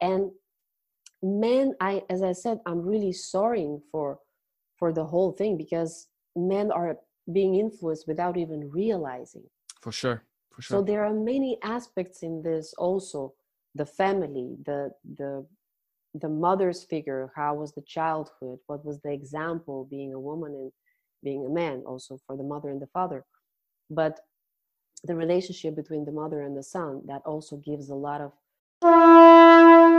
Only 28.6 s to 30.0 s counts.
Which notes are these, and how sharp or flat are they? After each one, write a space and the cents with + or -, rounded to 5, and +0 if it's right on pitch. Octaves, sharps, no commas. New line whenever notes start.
E4 +15